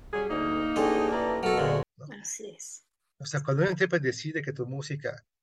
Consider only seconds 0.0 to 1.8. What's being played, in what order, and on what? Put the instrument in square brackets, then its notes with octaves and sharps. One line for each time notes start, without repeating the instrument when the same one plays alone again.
[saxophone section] F#3 C#4 G#4 [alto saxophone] G3
[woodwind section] D2 [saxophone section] A#3 [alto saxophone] D#4
[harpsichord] A1 A2 D#5 [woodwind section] D4 G#4
[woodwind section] E3 A4 A#5 [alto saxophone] D5
[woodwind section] B2 A3 [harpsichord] F#3 A4 [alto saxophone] A#4
[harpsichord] D2 A#2 [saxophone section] F#4 G#4